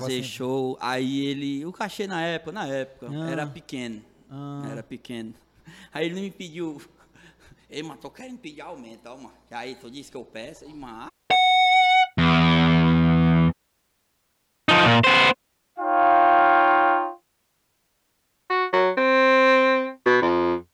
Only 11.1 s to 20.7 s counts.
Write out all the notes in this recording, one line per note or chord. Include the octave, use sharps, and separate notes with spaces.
F#5
E2
F3 D#4
A#2
B3 C5
D#4 F4 C#5 F5 G5
F#4
F#3
C4
B2
F2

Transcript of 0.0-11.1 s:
fazer assim? show. Aí ele. O cachê na época, na época, Ah. era pequeno. Ah. Era pequeno. Aí ele me pediu. Ei, mano, tô querendo pedir aumento, ó, mano. Aí tu disse que eu peço, e